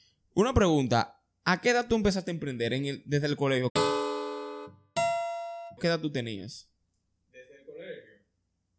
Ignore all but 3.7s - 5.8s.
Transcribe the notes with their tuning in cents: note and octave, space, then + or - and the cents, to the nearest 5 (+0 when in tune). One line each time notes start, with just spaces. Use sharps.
D4 +0 G#4 +30 B4 +40
F5 -45 A#5 +25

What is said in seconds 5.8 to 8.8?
¿Qué edad tú tenías? Desde el colegio,